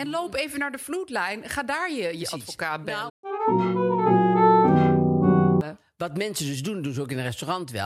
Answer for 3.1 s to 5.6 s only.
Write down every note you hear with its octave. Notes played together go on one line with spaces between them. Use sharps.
G4
G#4
A4
A#2 F#3 A#3 A#4
B4
A#4
A4
A#2 F#3 A#3 G#4
A4
F#2 D#3 G3 B3 G4
F#2 D#3 G3 B3 F#4